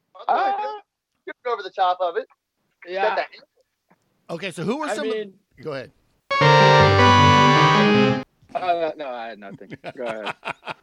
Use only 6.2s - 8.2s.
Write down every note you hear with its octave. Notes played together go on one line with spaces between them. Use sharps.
C#5
D3 A#4 C5
G3
G2
B3 B4 C#5
D3
G3
D#3
G#3
C3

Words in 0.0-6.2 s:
Uh, Get over the top of it. yeah. Okay, so who were I some? mean, of, go ahead.